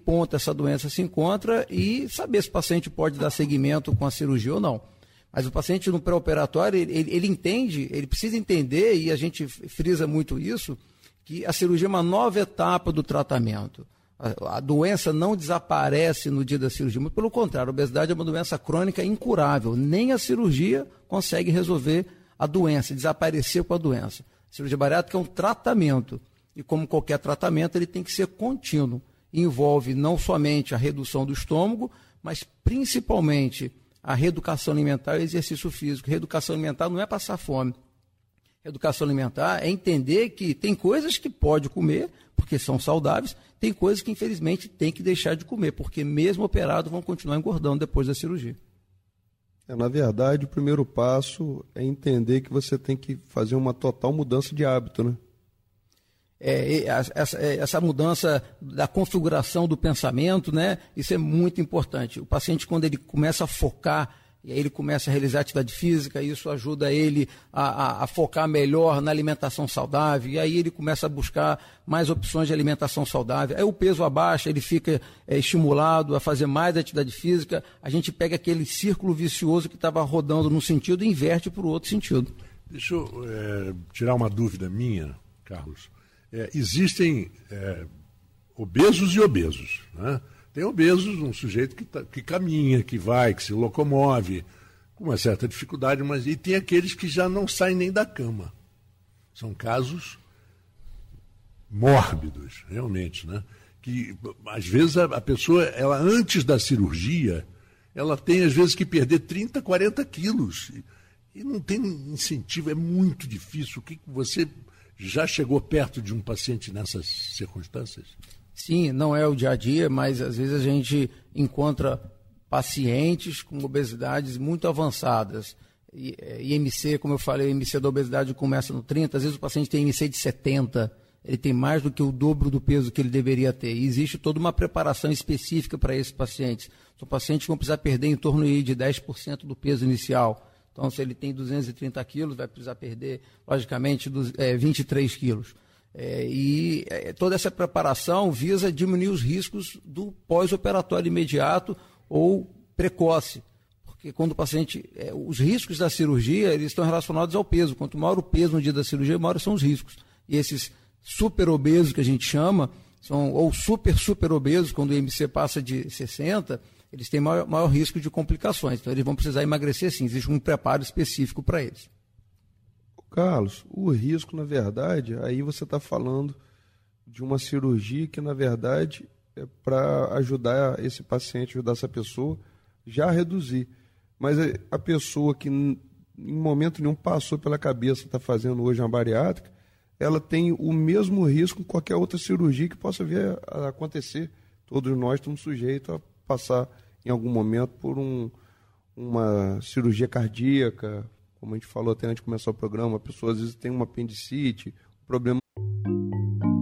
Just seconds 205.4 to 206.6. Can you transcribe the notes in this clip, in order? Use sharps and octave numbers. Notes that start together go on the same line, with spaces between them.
G#2
G3 D4 F4
G#2
F3 A#3 D4